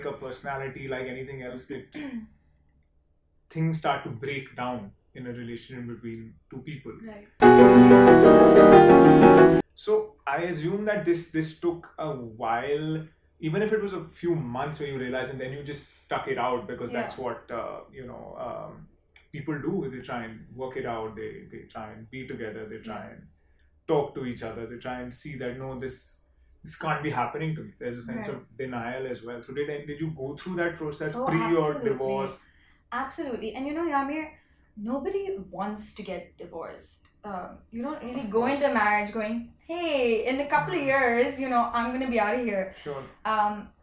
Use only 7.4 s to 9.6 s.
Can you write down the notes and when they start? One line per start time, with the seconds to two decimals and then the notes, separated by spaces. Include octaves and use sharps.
7.41 B2 F#4 G#4
7.58 G3 B3
7.74 B2
7.90 G3 B3
8.07 E3 F#4
8.23 G3 A#3 D#4
8.39 E3
8.56 G3 A#3 D#4
8.71 D#3 F4 G4
8.88 F#3 A#3 C#4
9.05 D#3
9.21 F#3 A#3 C#4
9.37 E3 F#4